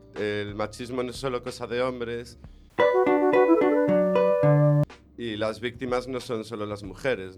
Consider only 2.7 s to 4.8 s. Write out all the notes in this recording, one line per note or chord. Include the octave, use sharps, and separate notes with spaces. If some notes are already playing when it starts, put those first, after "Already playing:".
B4 D5
F#4
D4 F#4
F#4
F#4 B4
E4
A4
D4 F#4
A4
B4
F#3 D5
B4
D3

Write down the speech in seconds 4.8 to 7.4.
y las víctimas no son solo las mujeres,